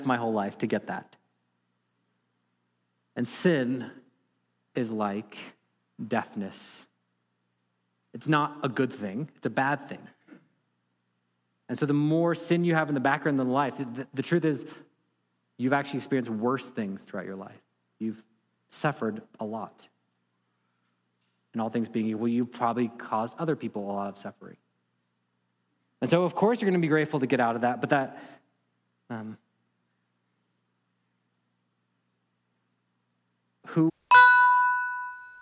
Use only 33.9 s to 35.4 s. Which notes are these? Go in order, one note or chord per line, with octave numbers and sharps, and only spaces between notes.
B5 F#6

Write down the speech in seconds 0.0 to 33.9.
my whole life to get that. And sin is like deafness. It's not a good thing, it's a bad thing. And so, the more sin you have in the background than life, the, the truth is, you've actually experienced worse things throughout your life. You've suffered a lot and all things being equal, you probably caused other people a lot of suffering. And so, of course, you're going to be grateful to get out of that, but that. Um, who